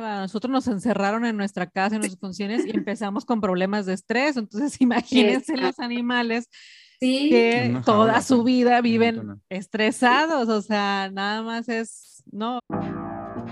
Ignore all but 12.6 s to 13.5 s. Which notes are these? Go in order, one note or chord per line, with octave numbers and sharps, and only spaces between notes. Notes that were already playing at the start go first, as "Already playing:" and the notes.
A1 G2 E3
A#2 F3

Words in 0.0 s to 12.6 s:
Nosotros nos encerraron en nuestra casa, en nuestras funciones y empezamos con problemas de estrés. Entonces, imagínense los animales que toda su vida viven estresados. O sea, nada más es, ¿no?